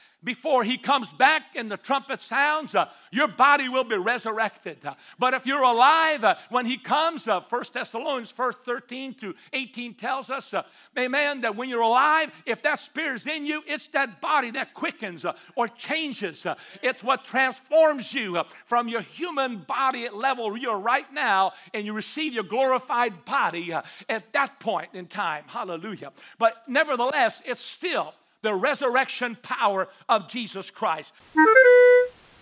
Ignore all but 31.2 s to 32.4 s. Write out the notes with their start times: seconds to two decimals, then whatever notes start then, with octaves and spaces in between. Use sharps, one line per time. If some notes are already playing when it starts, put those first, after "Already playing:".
31.37 D#4
31.46 A4
31.55 C5
31.64 B4